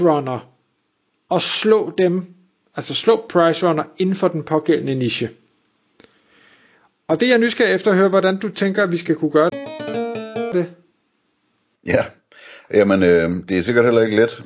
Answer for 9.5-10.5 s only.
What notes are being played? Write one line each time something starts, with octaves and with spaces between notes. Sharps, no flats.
C#4
D#4
D4
A3
A#3
A3
A#3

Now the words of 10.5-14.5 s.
det. Ja, jamen øh, det er sikkert heller ikke let,